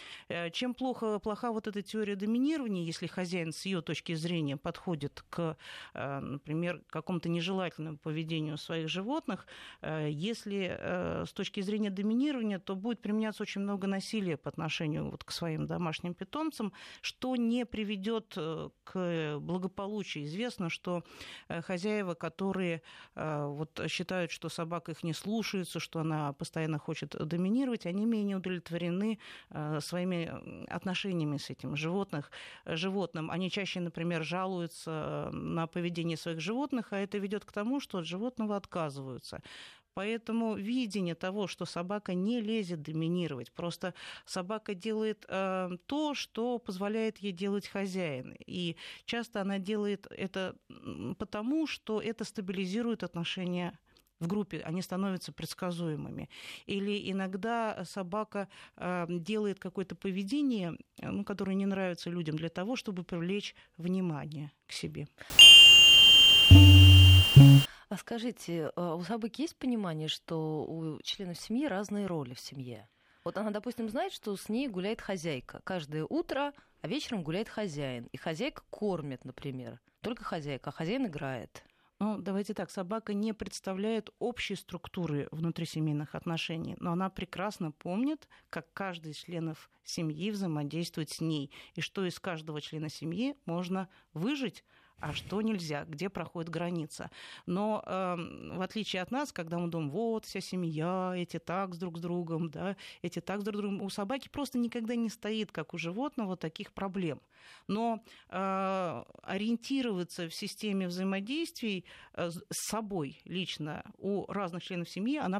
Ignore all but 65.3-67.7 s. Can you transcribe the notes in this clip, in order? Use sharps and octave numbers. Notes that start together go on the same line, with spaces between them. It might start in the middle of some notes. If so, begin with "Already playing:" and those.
F7 G7
F#2 D4
C#3 C#4